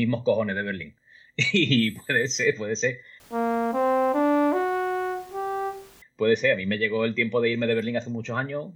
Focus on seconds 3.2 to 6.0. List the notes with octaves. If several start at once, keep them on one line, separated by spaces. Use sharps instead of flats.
A#3
C4
D4
F#4
G4